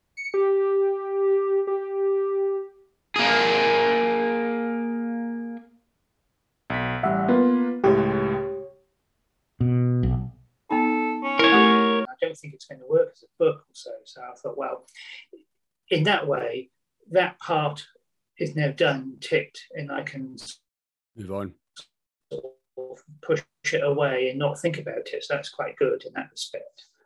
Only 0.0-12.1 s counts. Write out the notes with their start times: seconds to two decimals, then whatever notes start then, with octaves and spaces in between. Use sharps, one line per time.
0.17 C#7
0.34 G4
1.67 G4
3.16 A#3 G#4
6.70 B1 B6
7.03 A1 G3 E5 F#5
7.28 A#3 B3 F4 B4
7.84 C#2 A2 G#3 G4 C#5
9.61 B2
10.03 B1
10.71 B3 D#4 A4
11.23 C#4
11.39 E4 A#4 C#5
11.52 A3 G4 A4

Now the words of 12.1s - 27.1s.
I don't think it's going to work as a book or so. So I thought, well, in that way, that part is now done, ticked, and I can move on, push it away, and not think about it. So that's quite good in that respect.